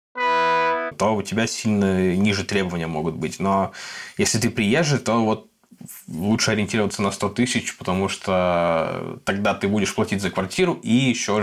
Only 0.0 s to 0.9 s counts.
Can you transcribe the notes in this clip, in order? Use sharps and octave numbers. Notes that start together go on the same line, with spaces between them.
B3 E4 B4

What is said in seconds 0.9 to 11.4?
то у тебя сильно ниже требования могут быть. Но если ты приезжий, то вот лучше ориентироваться на 100 тысяч, потому что тогда ты будешь платить за квартиру и еще